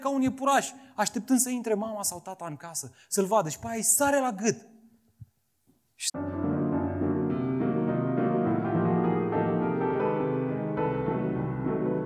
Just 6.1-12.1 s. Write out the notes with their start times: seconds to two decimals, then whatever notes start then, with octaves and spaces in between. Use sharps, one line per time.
6.14 F#2 C4 D4
6.33 D4 E4
6.43 D3 F#3 A#3
6.53 D#4 F4
6.72 F#2 D4 E4
7.01 D3 F#3 A#3
7.30 C3
7.59 D#3 F#3 A#3
7.87 C3 D#4 F4
8.17 D#3 F#3 A#3 D#4 F4
8.45 A2 E4 F#4
8.64 F4 G4
8.75 F3 A#3 D#4
8.85 F#4 G#4
9.04 A2 G#4 A#4
9.32 F3 A#3 D#4 G4 A4
9.62 C3 G#4 A#4
9.81 G4 A4
9.90 D#3 G#3
10.00 A4 B4
10.20 C3
10.48 D#3 G#3
10.77 C2 A4 B4
11.06 C3 D#3 F#3 A3
11.36 C2
11.64 C3 D#3 F#3 A3
11.86 B4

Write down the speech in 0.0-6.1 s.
ca un iepuraș, așteptând să intre mama sau tata în casă, să-l vadă. Și pe aia îi sare la gât și